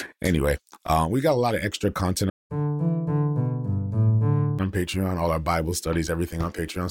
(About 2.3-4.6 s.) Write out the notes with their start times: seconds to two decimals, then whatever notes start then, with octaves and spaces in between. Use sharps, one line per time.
2.51 D3
2.80 E3
3.08 D3
3.37 B2
3.65 G2
3.93 A2
4.21 D3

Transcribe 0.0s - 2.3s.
anyway, um, we got a lot of extra content